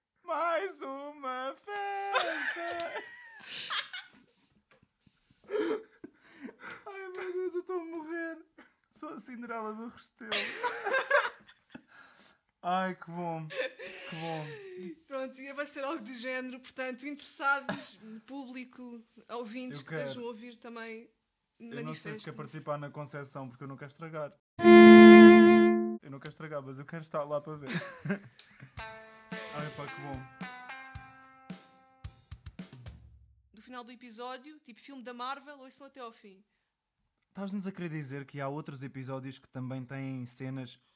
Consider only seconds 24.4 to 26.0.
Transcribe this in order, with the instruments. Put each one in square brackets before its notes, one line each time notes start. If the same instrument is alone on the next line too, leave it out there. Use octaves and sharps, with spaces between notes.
[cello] A3 F4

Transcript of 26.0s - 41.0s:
Eu não quero estragar, mas eu quero estar lá para ver. Ai pá, que bom. No final do episódio, tipo filme da Marvel, ouçam até ao fim. Estás-nos a querer dizer que há outros episódios que também têm cenas